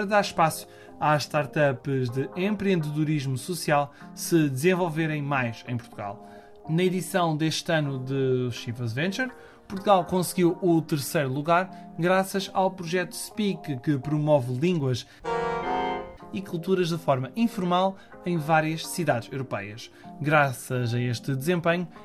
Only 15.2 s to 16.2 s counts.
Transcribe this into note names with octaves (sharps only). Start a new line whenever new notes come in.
E3 F#3 A#3 A#4
C3 F3 G#3 A#4 C5 F#5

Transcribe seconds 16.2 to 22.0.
e culturas de forma informal em várias cidades europeias. Graças a este desempenho,